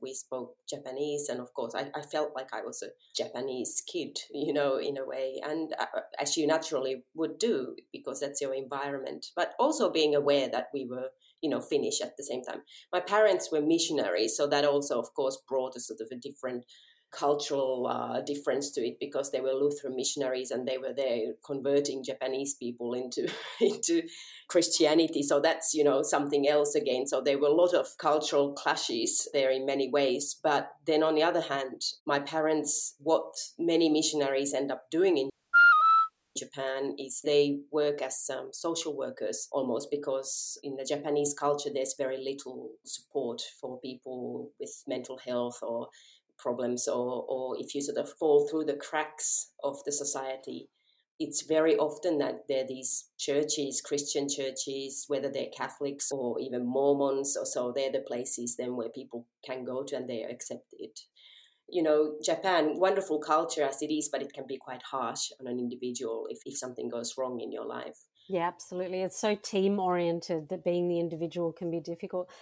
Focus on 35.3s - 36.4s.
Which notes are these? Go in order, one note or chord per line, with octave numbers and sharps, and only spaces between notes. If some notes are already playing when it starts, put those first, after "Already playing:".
F6
D#6
E6